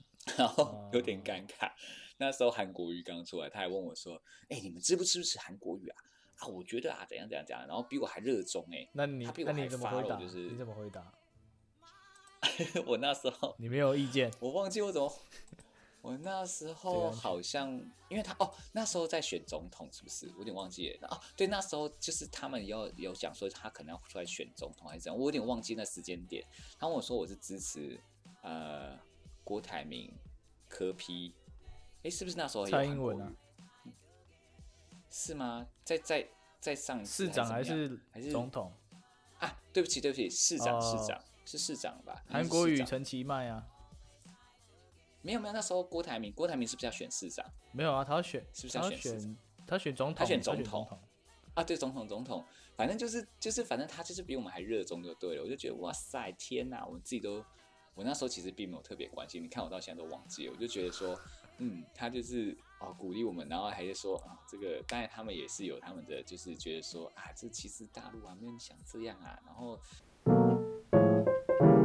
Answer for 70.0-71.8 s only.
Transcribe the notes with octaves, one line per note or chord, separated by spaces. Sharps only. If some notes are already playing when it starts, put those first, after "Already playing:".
B2 F#3 A#3 A4
A2 F3 G#3 C#5
C5
C5
C#3 E3 G3 A#3 C#5